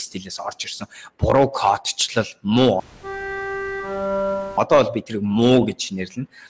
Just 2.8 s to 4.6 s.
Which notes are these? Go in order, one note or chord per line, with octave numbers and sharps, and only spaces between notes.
G4
G3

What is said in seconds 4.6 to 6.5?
Одоо бол би тэрийг муу гэж нэрлэнэ